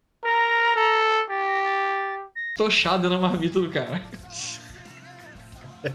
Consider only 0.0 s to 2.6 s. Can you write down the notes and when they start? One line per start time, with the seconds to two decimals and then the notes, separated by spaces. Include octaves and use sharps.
0.23 A#4 A#5
0.76 A4
1.29 G4 A6
1.46 A#6
1.64 A6
2.35 A#6